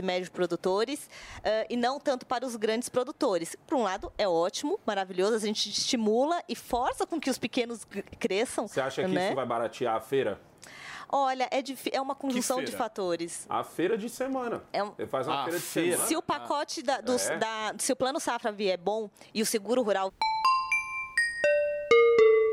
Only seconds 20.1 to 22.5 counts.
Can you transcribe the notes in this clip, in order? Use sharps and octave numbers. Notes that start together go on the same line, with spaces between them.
A5
C6
D7
A#6
D5
A#4
A4